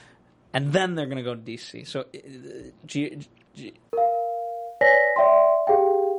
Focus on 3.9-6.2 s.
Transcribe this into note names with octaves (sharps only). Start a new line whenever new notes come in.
A#4 F5
B4 C#5 D5 G#5 A#6 B6
D5 E5 G5 C6
G4 G#4 F5 G5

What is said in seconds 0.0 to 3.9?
and then they're going to go to DC. So, uh, ge- ge-